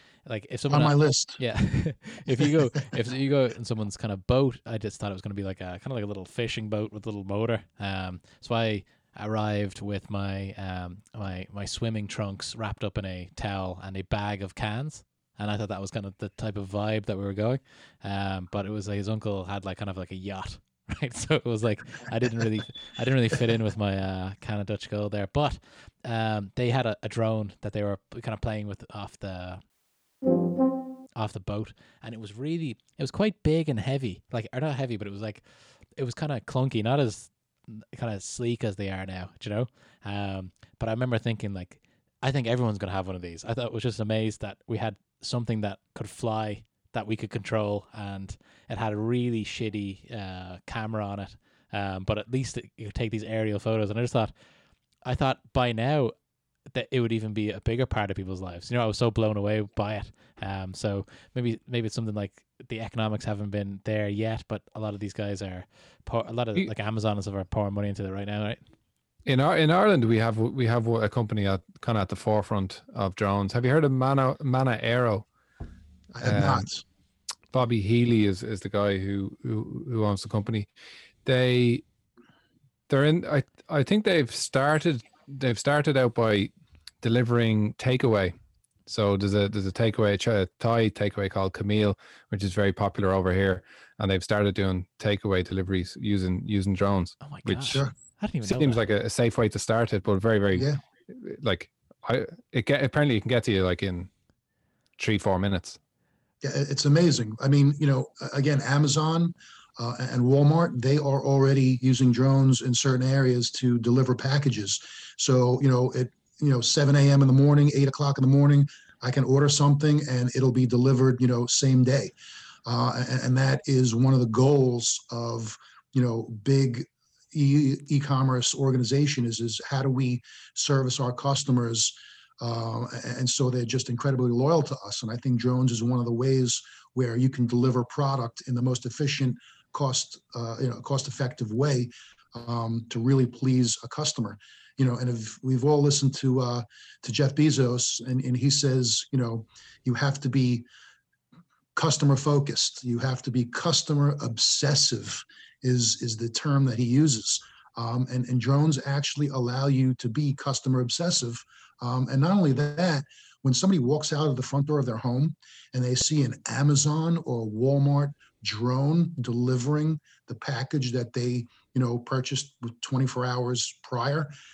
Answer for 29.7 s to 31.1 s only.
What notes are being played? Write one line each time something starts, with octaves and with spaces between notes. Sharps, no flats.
G2 F3 C4
C4